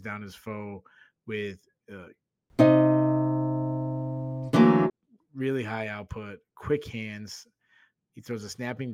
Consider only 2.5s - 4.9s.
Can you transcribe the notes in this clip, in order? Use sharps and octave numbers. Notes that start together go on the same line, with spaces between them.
C3 D#4 D#5
D3 E3 F#3 A3 A#3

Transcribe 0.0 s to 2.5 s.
down his foe with uh,